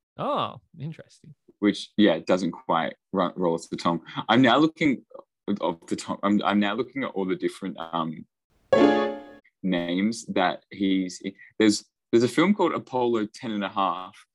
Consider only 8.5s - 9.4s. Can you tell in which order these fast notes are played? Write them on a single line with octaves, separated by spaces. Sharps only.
C#5 A3 F4 D4 G#4